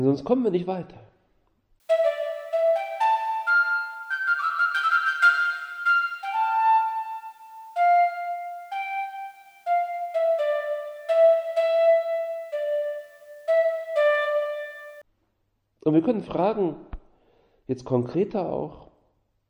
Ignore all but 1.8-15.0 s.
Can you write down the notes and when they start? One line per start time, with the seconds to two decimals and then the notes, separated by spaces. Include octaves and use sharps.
1.89 E5
2.03 D5
2.52 E5
2.75 G5
3.00 A5
3.46 F6
4.10 G6
4.26 F6
4.38 D6
4.42 E6
4.58 F6
4.74 G6
4.83 E6
4.90 F6
5.05 G6
5.22 F6
5.85 F6
6.22 G5
6.33 A5
7.75 F5
8.71 G5
9.66 F5
10.14 E5
10.38 D5
11.08 E5
11.56 E5
12.52 D5
13.47 E5
13.95 D5